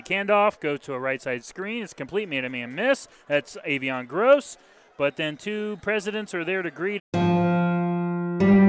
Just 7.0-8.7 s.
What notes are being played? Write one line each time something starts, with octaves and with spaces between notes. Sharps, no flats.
F3
G3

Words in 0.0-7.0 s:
handoff, go to a right side screen. It's complete, made a man miss. That's Avion Gross. But then two presidents are there to greet